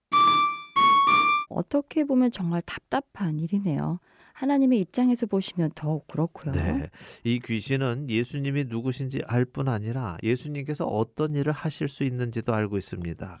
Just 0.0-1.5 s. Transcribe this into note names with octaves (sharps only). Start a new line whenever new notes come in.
D6
C#6
D6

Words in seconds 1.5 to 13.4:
어떻게 보면 정말 답답한 일이네요. 하나님의 입장에서 보시면 더욱 그렇고요. 네. 이 귀신은 예수님이 누구신지 알 뿐 아니라 예수님께서 어떤 일을 하실 수 있는지도 알고 있습니다.